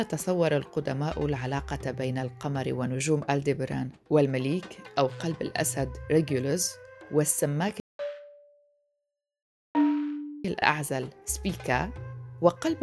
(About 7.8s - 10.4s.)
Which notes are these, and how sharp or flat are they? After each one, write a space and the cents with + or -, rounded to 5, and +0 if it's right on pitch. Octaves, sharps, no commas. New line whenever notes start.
D5 -20
D4 +0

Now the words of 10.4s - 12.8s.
الأعزل سبيكا وقلب